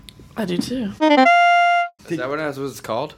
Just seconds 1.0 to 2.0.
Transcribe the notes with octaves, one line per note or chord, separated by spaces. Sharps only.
D#4
D4
C4
F5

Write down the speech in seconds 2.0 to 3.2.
Is that what it was called?